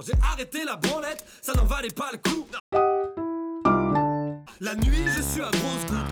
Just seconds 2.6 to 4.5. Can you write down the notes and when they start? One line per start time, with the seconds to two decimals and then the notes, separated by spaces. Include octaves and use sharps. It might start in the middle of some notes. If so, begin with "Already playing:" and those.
2.72 G4 D#5 F#5 D#6
3.17 E4
3.65 C2 D#4 F4 D6 F6
3.91 D3 A5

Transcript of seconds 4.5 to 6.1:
La nuit, je suis à grosse.